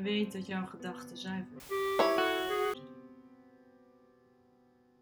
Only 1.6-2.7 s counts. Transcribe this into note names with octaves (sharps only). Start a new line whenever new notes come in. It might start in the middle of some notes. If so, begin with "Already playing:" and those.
G4
E4 C#5
F#4 A4
G#4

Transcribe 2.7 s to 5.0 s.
zijn.